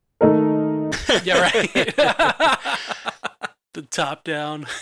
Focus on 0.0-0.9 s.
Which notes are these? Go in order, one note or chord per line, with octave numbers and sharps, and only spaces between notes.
D#3 A3 D#4 A#4